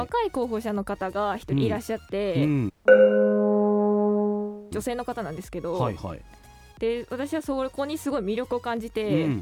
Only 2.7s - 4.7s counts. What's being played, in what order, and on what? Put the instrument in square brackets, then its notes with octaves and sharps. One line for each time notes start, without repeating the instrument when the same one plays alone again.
[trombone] G#3 [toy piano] C5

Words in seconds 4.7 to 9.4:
女性の方なんですけど、はいはい。で私はそこにすごい魅力を感じて、うん。